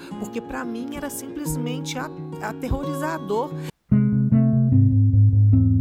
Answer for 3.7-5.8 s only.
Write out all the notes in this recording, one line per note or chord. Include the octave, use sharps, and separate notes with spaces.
C3 G#3
C3
C3 A3
C3
G#2 C4
G#2
G#2
G#2
E2 C4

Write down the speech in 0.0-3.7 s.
Porque para mim era simplesmente aterrorizador